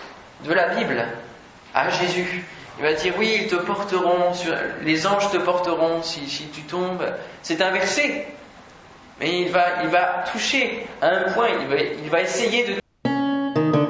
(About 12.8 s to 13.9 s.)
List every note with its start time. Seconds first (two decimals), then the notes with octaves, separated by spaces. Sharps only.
13.05 C#4
13.56 D#3
13.73 D3